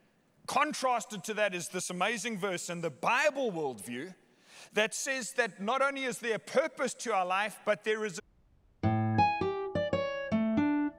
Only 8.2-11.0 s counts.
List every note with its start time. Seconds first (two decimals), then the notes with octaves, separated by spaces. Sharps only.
8.83 A2
9.18 G#5
9.41 G4
9.75 D5
9.93 C#5
10.32 A3
10.57 D4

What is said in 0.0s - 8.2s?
Contrasted to that is this amazing verse in the Bible worldview that says that not only is there a purpose to our life, but there is